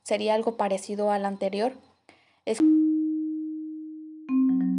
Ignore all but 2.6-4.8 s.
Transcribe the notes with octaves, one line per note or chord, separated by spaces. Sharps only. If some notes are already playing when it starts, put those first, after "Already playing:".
Already playing: D#4
C4
F#3
F#3